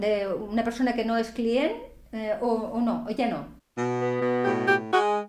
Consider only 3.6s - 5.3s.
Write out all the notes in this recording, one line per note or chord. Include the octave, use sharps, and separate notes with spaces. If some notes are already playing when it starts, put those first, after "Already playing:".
B2
B3
B2
A2 G4
A2 G4
G#3 F#4